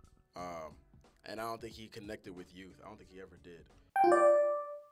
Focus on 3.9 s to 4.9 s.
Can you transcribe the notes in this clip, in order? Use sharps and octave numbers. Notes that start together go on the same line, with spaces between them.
G5
F4
D5